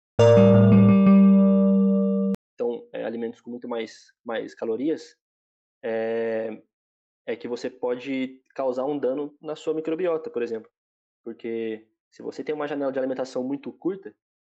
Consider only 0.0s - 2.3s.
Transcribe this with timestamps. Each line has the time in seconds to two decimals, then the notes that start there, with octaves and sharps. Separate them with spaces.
0.19 A2 A#4 D5
0.37 G3
0.54 A2
0.72 G3
0.89 G3
1.06 G3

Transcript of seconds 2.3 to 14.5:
então é, alimentos com muito mais mais calorias, é, é que você pode causar um dano na sua microbiota, por exemplo, porque se você tem uma janela de alimentação muito curta,